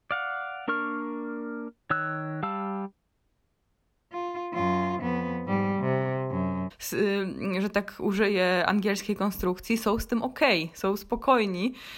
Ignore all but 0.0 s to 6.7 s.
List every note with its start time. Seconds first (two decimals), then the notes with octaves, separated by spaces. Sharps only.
0.11 D5 F5 F#5
0.68 A#3 D4 A#4 C#6 F6
1.90 D#3 C#5 E6 F#6
2.43 G3 F5 A5 E6
4.12 F4
4.54 F#2 F4
5.01 F2 B3
5.46 G#2 G3
5.80 C3
6.31 F#2